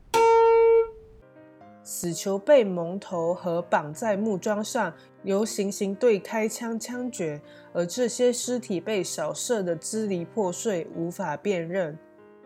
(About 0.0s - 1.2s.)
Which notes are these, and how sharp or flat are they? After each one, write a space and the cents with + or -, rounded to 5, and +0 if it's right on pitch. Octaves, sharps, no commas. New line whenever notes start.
A#4 -35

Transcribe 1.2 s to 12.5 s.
死囚被蒙头和绑在木桩上，由行刑队开枪枪决，而这些尸体被扫射的支离破碎，无法辨认。